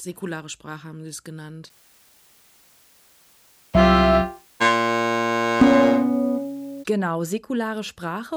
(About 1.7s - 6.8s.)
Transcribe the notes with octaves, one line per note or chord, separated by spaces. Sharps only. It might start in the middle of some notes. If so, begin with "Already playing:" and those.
C2 F#3 F4 G4 E5
A#2
B3 C#4